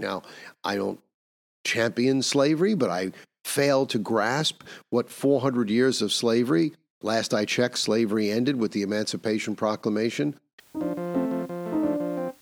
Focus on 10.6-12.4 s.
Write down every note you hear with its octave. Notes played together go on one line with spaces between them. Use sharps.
D#4
F3 D4
F3
A3 C4
F3
F3
A3
D#4
F3 D4
F3
C4